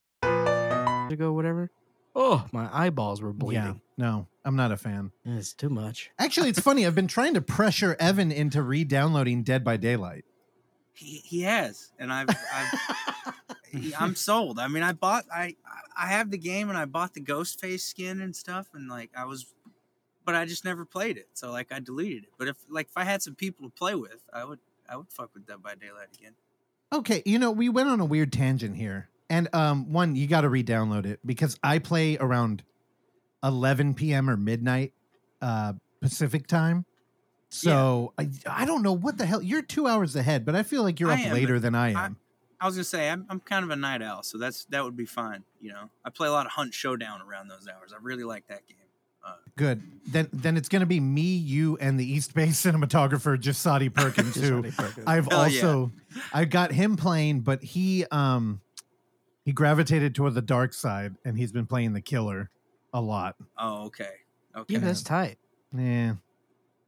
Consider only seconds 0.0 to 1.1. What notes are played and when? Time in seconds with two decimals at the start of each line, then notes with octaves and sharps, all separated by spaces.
0.22 A#2 F3 B4
0.46 D5
0.70 B2 D#5
0.87 B5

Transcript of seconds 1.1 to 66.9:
ago, whatever. Oh, my eyeballs were Yeah. bleeding. No, I'm not a fan. It's too much. Actually, it's funny. I've been trying to pressure Evan into re-downloading Dead by Daylight. He, he has, and I've, I've he- I'm sold. I mean, I bought I I have the game and I bought the ghost face skin and stuff, and like I was, but I just never played it. So like I deleted it. But if like if I had some people to play with, I would I would fuck with Dead by Daylight again. Okay, you know, we went on a weird tangent here. And um one, you got to re-download it because I play around 11 p.m. or midnight uh Pacific time. So I I don't know what the hell. You're 2 hours ahead, but I feel like you're I up am, later than I I- am. I was gonna say I'm I'm kind of a night owl, so that's that would be fine. You know, I play a lot of Hunt Showdown around those hours. I really like that game. Uh, Good. Then then it's going to be me, you and the East Bay cinematographer Jasadi Perkins who I've Hell yeah. also I got him playing, but he um he gravitated toward the dark side and he's been playing the killer a lot. oh, okay, okay. yeah, that's tight. Yeah.